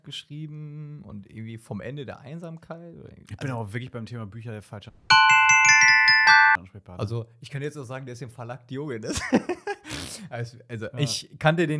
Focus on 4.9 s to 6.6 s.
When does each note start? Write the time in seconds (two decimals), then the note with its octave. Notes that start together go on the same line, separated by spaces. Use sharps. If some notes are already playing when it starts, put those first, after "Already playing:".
5.10 A5 C6 F#6 D7 F#7
5.29 C7 E7
5.49 C7 E7
5.65 D7
5.69 A6 C7
5.81 B6
5.88 A6
6.08 A6
6.27 A5 D6 F#6 G6 B6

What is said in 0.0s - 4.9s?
geschrieben und irgendwie vom Ende der Einsamkeit. Ich bin aber wirklich beim Thema Bücher der falsche